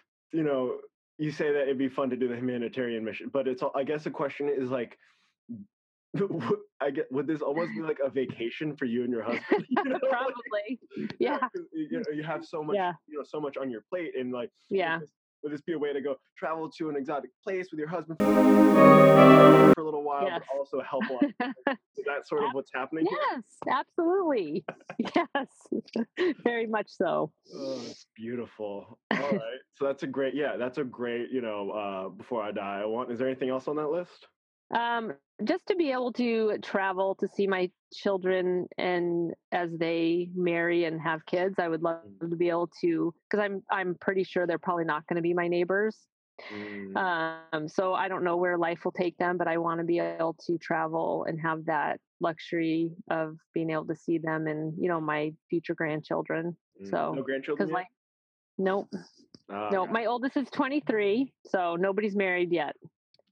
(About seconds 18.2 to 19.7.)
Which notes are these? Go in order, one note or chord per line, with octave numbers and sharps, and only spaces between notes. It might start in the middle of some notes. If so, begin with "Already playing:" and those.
Already playing: G#3 C4 D#4
D#3 G3 C4 C#5 D#5
D5 E5